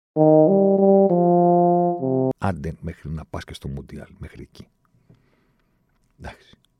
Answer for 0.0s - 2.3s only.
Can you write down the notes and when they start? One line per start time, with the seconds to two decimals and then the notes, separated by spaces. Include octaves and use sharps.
0.17 D#3
0.48 G3
0.78 G3
1.09 F3
2.01 C3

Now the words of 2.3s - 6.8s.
Άντε μέχρι να πας και στο Μουντιάλ, μέχρι εκεί. Εντάξει.